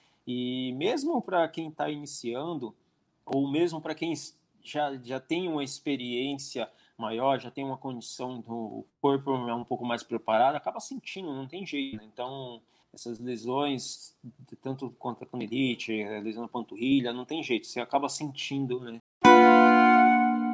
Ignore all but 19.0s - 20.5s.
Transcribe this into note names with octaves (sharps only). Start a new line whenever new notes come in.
A#3 D4 F4 B4 F#5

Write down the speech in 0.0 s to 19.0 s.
E mesmo para quem está iniciando, ou mesmo para quem já, já tem uma experiência maior, já tem uma condição do corpo é um pouco mais preparado, acaba sentindo, não tem jeito. Né? Então, essas lesões, tanto quanto a canelite, lesão na panturrilha, não tem jeito, você acaba sentindo, né?